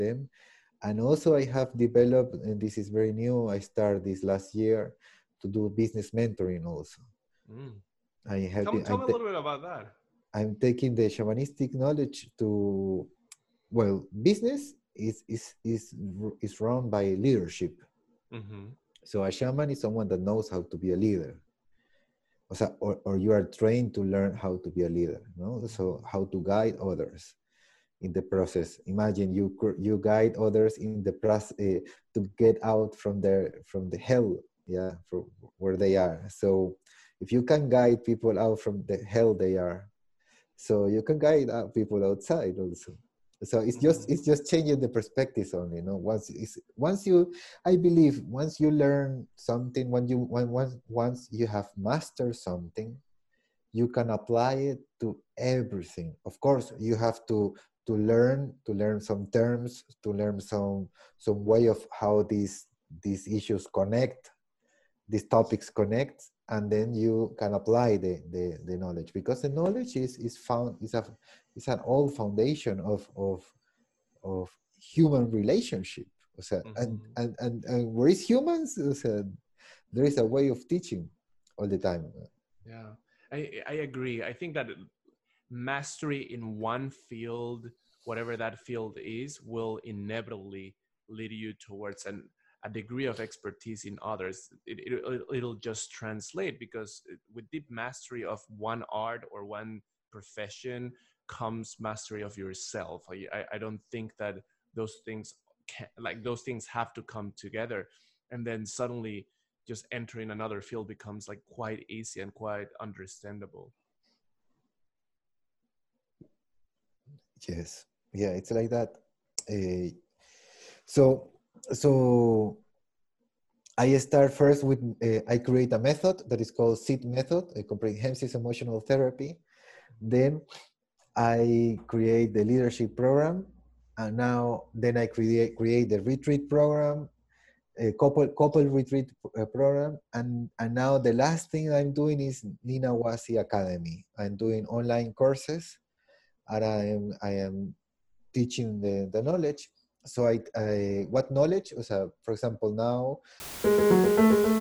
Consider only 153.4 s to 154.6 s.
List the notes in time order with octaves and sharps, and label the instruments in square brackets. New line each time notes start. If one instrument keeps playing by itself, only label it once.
[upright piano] G#3
G#3
F#3
G#3
A3
G#3
A3